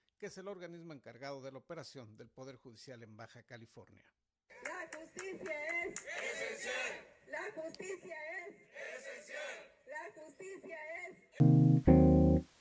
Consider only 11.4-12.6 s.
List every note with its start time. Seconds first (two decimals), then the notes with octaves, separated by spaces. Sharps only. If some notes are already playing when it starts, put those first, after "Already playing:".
Already playing: C3 D#3 A#3
11.87 D#2 D#3 F#3 C4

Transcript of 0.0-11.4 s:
que es el organismo encargado de la operación del Poder Judicial en Baja California. La justicia es esencial. La justicia es esencial. La justicia es